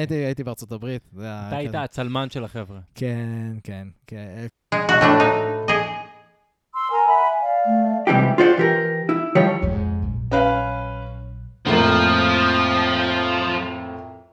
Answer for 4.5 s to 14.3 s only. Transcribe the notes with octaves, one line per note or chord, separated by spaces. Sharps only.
G#3
F#4 D#5 F#6
A2 A3 D4 A4 B5
D#4
G#4 D#5
C6 E6
A#4 G#5 A#5
E5 F#5 B5
D5 F5
A3
G#2 C3 E3 G3 G4
F4 G#4 C5 D5 F5 F#5
E3 G4 A#4
E4
D#3 F3 G3 C#5
F2 G#2
A#1 F#3
C#4 B4 F5
F2 A2 F3 A#3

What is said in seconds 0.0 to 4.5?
הייתי, הייתי בארצות הברית. אתה היית הצלמן של החבר'ה. כן, כן, כן.